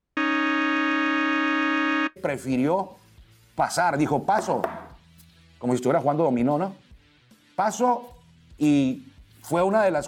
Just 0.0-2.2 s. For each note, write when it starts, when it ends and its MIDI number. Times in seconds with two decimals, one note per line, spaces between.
0.17 2.07 61
0.17 2.07 63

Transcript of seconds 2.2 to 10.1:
prefirió pasar, dijo paso, como si estuviera jugando dominó, ¿no? Paso y fue una de las